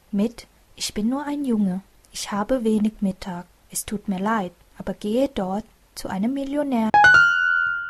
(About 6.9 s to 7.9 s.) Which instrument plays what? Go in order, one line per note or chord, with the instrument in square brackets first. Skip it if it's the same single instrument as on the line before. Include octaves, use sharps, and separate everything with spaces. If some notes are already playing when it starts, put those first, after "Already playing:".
[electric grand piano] G#5
F#6
F6